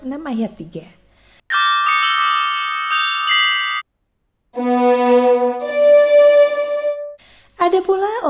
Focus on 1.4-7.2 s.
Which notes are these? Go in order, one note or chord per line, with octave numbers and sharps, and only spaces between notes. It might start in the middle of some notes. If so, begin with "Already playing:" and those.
D6 F6 G6 A6 A#6
D6 D#6 C#7
E6 G7
D6
D#6 G6 F7
B6 C7 F#7
B3
D5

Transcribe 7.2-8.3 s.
Ada pula